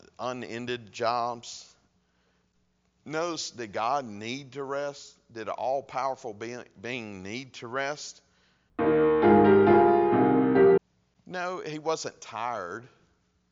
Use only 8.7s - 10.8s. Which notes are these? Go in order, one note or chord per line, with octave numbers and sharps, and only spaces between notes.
D#2 D#3 A#3
G#2 D#3 G#3 F4 G#4
G4 A#4
C#2 C#3 G3 F4 G#4
C2 C3 D#3
C#3 F3 G4 A#4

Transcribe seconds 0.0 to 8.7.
unended jobs. Notice, did God need to rest? Did an all powerful being need to rest?